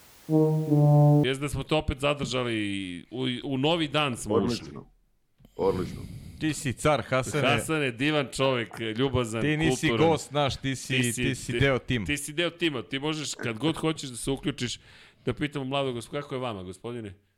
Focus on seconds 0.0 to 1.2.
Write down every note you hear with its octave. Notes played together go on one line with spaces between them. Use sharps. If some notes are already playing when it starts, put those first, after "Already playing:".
D#3
D3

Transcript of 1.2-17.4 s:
Jesi da smo te opet zadržali u, u novi dan smo ušli. Odlično. Odlično. Ti si car, Hasane. Hasan je divan čovek, ljubazan, Ti nisi kulturan. gost naš, ti si, ti si, deo tima. Ti si deo tima, ti možeš kad god hoćeš da se uključiš, da pitamo mladog gospodina, kako je vama, gospodine?